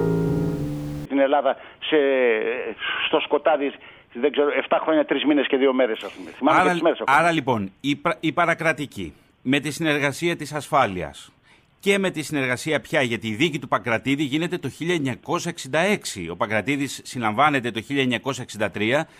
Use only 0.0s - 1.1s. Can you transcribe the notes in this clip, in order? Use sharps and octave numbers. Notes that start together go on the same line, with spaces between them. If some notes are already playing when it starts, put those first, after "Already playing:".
Already playing: A1 G#4 A#4
D2
D2